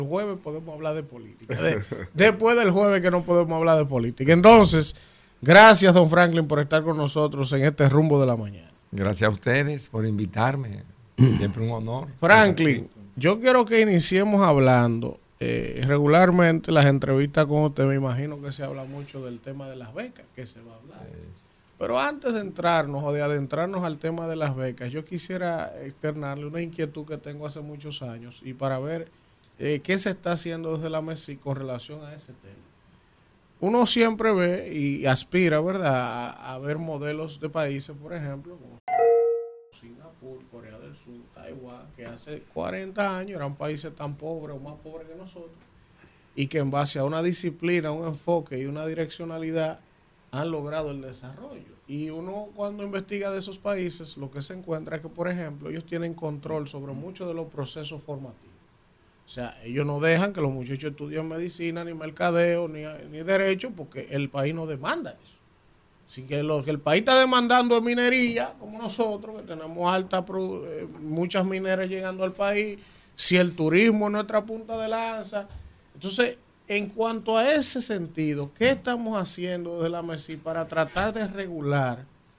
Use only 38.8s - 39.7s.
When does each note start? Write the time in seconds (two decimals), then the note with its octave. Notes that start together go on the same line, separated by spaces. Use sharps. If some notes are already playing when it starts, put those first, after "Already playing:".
38.88 F#5
38.93 F5
38.99 A#4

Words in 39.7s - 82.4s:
Singapur, Corea del Sur, Taiwán, que hace 40 años eran países tan pobres o más pobres que nosotros, y que en base a una disciplina, un enfoque y una direccionalidad han logrado el desarrollo. Y uno cuando investiga de esos países, lo que se encuentra es que, por ejemplo, ellos tienen control sobre muchos de los procesos formativos. O sea, ellos no dejan que los muchachos estudien medicina, ni mercadeo, ni, ni derecho, porque el país no demanda eso. Así que lo que el país está demandando es minería, como nosotros, que tenemos alta, eh, muchas mineras llegando al país, si el turismo es nuestra punta de lanza. Entonces, en cuanto a ese sentido, ¿qué estamos haciendo desde la MESI para tratar de regular